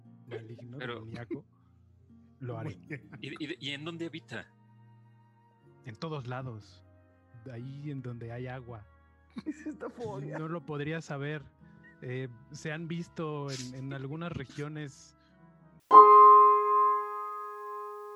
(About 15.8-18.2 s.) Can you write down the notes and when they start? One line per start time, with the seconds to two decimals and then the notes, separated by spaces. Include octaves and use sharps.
15.91 G#4 C6